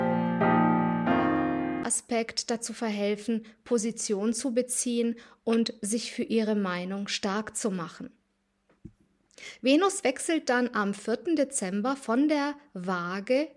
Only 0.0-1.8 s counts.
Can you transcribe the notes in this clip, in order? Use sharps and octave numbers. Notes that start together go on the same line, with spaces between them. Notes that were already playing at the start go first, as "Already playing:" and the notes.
Already playing: A#2 F3 G4 C5
A#2 F3 D#4 G4
F2 D#3 C4 F4